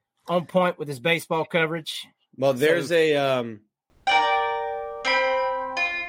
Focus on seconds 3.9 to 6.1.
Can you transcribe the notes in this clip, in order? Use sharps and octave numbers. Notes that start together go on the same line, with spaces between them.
A#4 D5 G5
C4 G5 B5
F4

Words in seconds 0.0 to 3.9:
on point with his baseball coverage. Well, there's so, a um